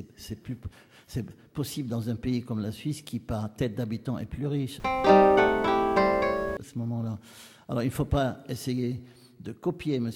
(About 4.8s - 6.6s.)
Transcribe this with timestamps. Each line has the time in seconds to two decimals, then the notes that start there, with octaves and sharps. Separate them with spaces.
4.84 C4
5.04 G3 D#4 G4
5.37 A3 F#5
5.64 E4 G4
5.96 G3 C5
6.22 C#5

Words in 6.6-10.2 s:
à ce moment-là. Alors il ne faut pas essayer de copier M.